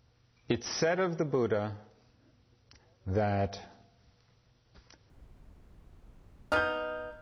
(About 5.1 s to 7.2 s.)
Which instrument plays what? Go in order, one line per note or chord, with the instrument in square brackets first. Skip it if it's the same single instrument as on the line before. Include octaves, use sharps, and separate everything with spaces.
[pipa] B3 D#4 [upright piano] F6 G6